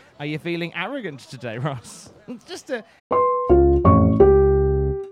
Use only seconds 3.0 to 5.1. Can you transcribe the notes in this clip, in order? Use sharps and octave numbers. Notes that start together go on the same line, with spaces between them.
B4 C6
C#2 F4
A1 F2 C#6
C#2 G4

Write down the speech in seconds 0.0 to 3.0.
"Are you feeling arrogant today, Ross?" Just to